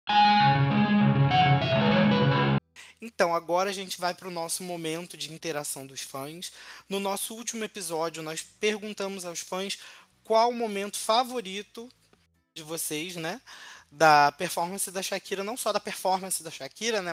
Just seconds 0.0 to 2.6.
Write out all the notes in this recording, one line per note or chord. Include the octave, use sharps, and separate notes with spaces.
G#3 G#5
G#3
C#3
C#3
G#3
G#3
C#3
C#3
E3 F#5
C#3
C#3 E5
G#3
B4
E3 C#5
C#3 B4
C#3
B4
G#3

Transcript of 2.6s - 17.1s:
Então, agora a gente vai para o nosso momento de interação dos fãs. No nosso último episódio, nós perguntamos aos fãs qual o momento favorito de vocês, né? Da performance da Shakira, não só da performance da Shakira, né?